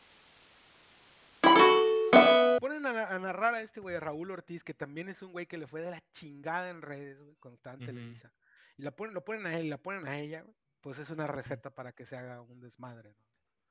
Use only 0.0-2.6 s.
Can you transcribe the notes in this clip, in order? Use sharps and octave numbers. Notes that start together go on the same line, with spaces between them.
E4 B5
F#4 A4
B3 E5